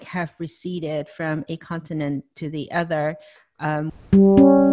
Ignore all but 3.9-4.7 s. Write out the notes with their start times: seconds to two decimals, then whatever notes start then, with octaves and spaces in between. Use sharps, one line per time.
4.13 G3
4.37 C#4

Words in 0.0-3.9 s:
have receded from a continent to the other. Um,